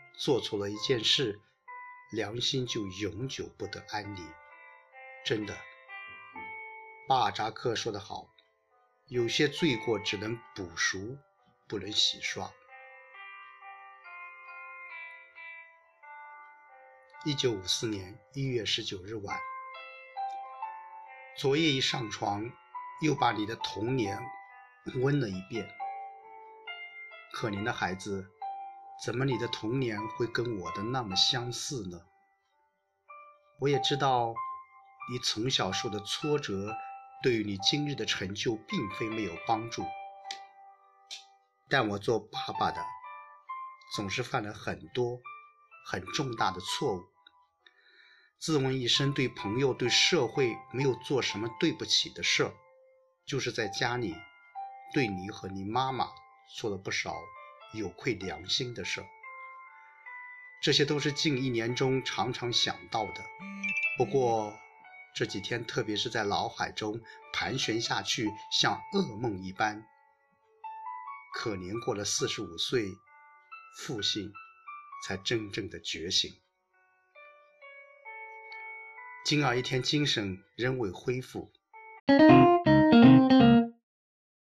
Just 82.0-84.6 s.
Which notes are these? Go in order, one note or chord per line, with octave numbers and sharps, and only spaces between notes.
C#4
D#4
C3 D#3 F4
C#2 D#4
A#3
C3 D#3 C4
C4
C#2 A#3